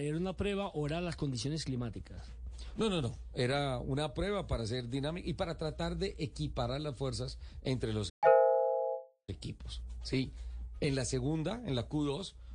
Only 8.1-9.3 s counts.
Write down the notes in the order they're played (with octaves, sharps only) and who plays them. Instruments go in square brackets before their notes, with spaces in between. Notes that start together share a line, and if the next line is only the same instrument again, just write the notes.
[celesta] A#4 C5 E5 G#5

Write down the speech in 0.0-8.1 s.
¿Era una prueba o eran las condiciones climáticas? No, no, no. Era una prueba para ser dinámica y para tratar de equiparar las fuerzas entre los